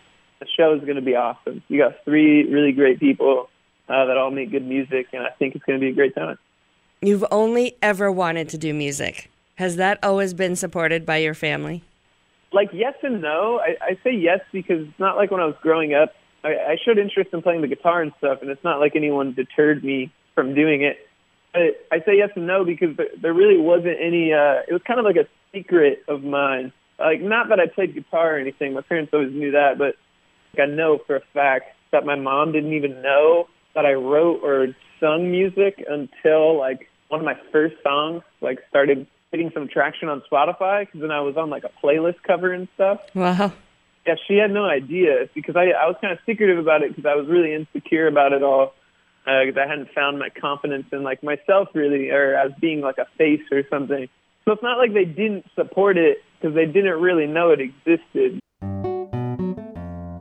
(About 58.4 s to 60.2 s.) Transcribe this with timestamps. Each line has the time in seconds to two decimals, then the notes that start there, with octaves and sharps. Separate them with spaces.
58.62 G2
58.84 F#4
59.13 B2
59.39 F#3
59.57 A3
59.75 F2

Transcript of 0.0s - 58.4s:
the show is going to be awesome. You got three really great people uh, that all make good music, and I think it's going to be a great time. You've only ever wanted to do music. Has that always been supported by your family? Like yes and no. I, I say yes because it's not like when I was growing up, I, I showed interest in playing the guitar and stuff, and it's not like anyone deterred me from doing it. But I say yes and no because there, there really wasn't any. uh It was kind of like a secret of mine. Like not that I played guitar or anything. My parents always knew that, but like, I know for a fact that my mom didn't even know that I wrote or sung music until like one of my first songs like started getting some traction on Spotify because then I was on like a playlist cover and stuff. Wow. Yeah, she had no idea because I I was kind of secretive about it because I was really insecure about it all because uh, I hadn't found my confidence in like myself really or as being like a face or something. So it's not like they didn't support it because they didn't really know it existed.